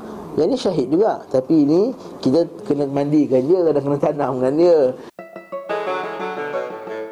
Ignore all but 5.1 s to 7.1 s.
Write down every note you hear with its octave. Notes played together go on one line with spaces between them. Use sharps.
E5
E5
C#5
E3 G#3 A4
D3 F#3 C#5
E3 G#3 A4
D3 F#3 A4
B2 D3 A4
B2 C#5
A2 A4
A2 A4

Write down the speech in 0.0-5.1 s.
Yang ni syahid juga. Tapi ini Kita kena mandikan dia Kadang kena tanamkan dia.